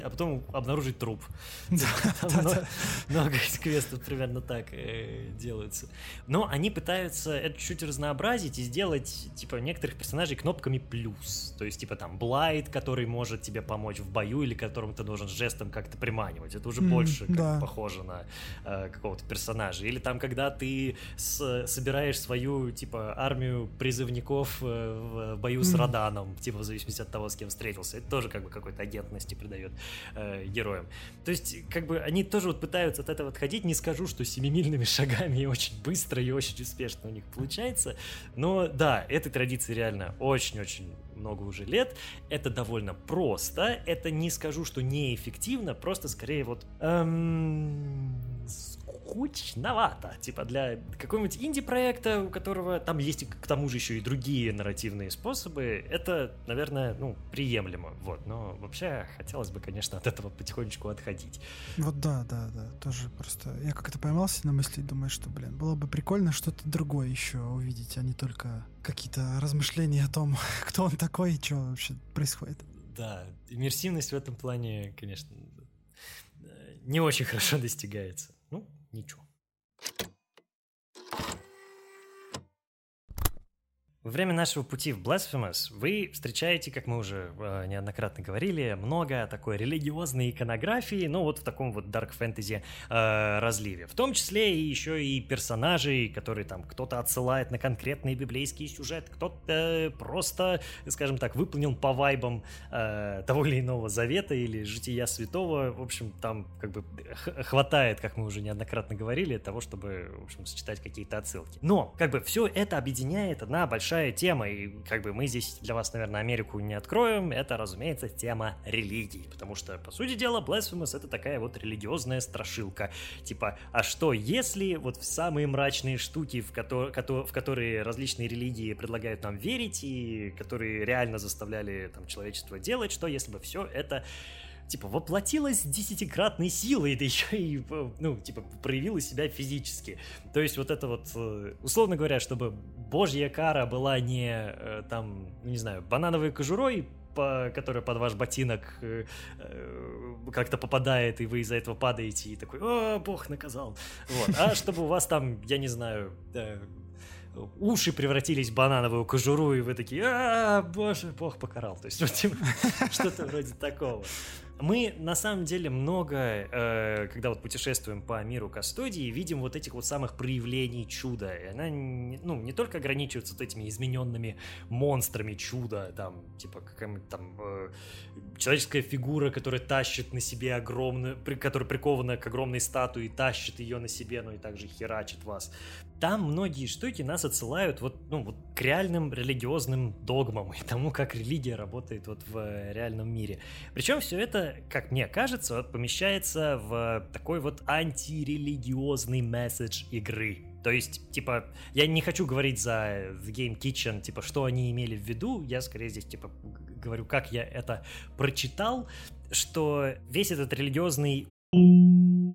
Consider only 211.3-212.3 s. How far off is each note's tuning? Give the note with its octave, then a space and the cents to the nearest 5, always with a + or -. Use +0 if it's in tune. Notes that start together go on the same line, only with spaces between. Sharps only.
F3 +40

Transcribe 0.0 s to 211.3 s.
а потом обнаружить труп. Много из квестов примерно так э, делаются. Но они пытаются это чуть разнообразить и сделать, типа, некоторых персонажей кнопками плюс. То есть, типа, там, Блайт, который может тебе помочь в бою или которому ты должен жестом как-то приманивать. Это уже больше похоже на э, какого-то персонажа. Или там, когда ты с, собираешь свою, типа, армию призывников э, в бою с Раданом, типа, в зависимости от того, с кем встретился. Это тоже, как бы, какой-то агентности придает э, героям. То есть, как бы, они тоже вот пытаются от этого отходить. Не скажу, что семимильными шагами и очень быстро и очень успешно у них получается. Но, да, этой традиции реально очень-очень много уже лет. Это довольно просто. Это не скажу, что неэффективно, просто скорее вот эм, скучновато. Типа для какого-нибудь инди-проекта, у которого там есть к тому же еще и другие нарративные способы, это, наверное, ну, приемлемо. Вот. Но вообще хотелось бы, конечно, от этого потихонечку отходить. Вот да, да, да. Тоже просто я как-то поймался на мысли и думаю, что, блин, было бы прикольно что-то другое еще увидеть, а не только какие-то размышления о том, кто он такой и что вообще происходит. Да, иммерсивность в этом плане, конечно, не очень хорошо достигается. niču. Во время нашего пути в Blasphemous вы встречаете, как мы уже э, неоднократно говорили, много такой религиозной иконографии, ну вот в таком вот дарк фэнтези э, разливе. В том числе и еще и персонажей, которые там кто-то отсылает на конкретный библейский сюжет, кто-то э, просто, скажем так, выполнил по вайбам э, того или иного завета или жития святого. В общем, там как бы хватает, как мы уже неоднократно говорили, того, чтобы, в общем, сочетать какие-то отсылки. Но, как бы, все это объединяет одна большая большая тема, и как бы мы здесь для вас, наверное, Америку не откроем, это, разумеется, тема религии, потому что, по сути дела, Blasphemous это такая вот религиозная страшилка. Типа, а что если вот в самые мрачные штуки, в, ко- в которые различные религии предлагают нам верить, и которые реально заставляли там человечество делать, что если бы все это типа, воплотилась десятикратной силой, да еще и, ну, типа, проявила себя физически. То есть вот это вот, э, условно говоря, чтобы божья кара была не, э, там, ну, не знаю, банановой кожурой, по, которая под ваш ботинок э, э, как-то попадает, и вы из-за этого падаете, и такой, о, бог наказал. Вот. А чтобы у вас там, я не знаю, э, уши превратились в банановую кожуру, и вы такие, а, боже, бог покарал. То есть вот, типа, что-то вроде такого. Мы на самом деле много, э, когда вот путешествуем по миру Кастодии, видим вот этих вот самых проявлений чуда. И она ну, не только ограничивается вот этими измененными монстрами чуда, там, типа какая-нибудь там э, человеческая фигура, которая тащит на себе огромную, при, которая прикована к огромной статуе, тащит ее на себе, ну и также херачит вас. Там многие штуки нас отсылают вот, ну, вот к реальным религиозным догмам и тому, как религия работает вот в реальном мире. Причем все это как мне кажется, помещается в такой вот антирелигиозный месседж игры. То есть, типа, я не хочу говорить за The Game Kitchen, типа, что они имели в виду, я скорее здесь, типа, говорю, как я это прочитал, что весь этот религиозный